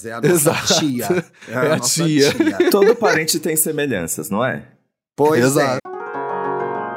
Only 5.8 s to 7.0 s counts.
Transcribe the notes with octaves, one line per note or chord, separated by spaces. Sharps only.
F#4
G#4
A#4
C5
C#3 C#5
F#3 D#5
C#3 C#5
A#2 C5
G#3